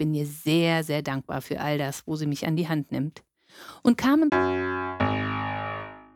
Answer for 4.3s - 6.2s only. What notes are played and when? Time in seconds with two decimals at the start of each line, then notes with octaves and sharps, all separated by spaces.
4.32 F#2
5.00 G#1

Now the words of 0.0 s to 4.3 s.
bin ihr sehr, sehr dankbar für all das, wo sie mich an die Hand nimmt. Und Carmen